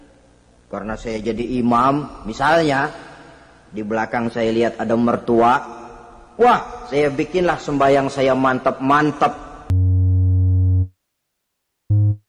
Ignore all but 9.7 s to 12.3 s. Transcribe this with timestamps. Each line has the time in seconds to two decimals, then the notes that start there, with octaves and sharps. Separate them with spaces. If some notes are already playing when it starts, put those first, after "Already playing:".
Already playing: F#2
11.90 G#2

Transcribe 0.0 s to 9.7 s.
Karena saya jadi imam, misalnya di belakang saya lihat ada mertua, wah saya bikinlah sembahyang saya mantap-mantap,